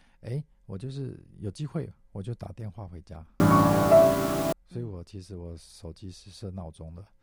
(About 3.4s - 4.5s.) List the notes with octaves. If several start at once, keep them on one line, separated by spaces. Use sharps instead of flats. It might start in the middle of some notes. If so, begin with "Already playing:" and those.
Already playing: A1 G2 E3
C#6
E5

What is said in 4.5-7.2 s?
所以我其实我手机是设闹钟的。